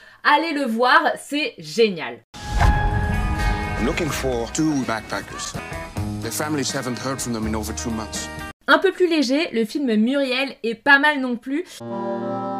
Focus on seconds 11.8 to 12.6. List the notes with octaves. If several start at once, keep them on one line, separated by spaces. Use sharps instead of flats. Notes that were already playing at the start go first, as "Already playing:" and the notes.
Already playing: A#2
G3
C4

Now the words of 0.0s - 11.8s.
allez le voir, c'est génial. looking for two backpackers. Their families haven't heard from them in over two months. Un peu plus léger, le film Muriel est pas mal non plus.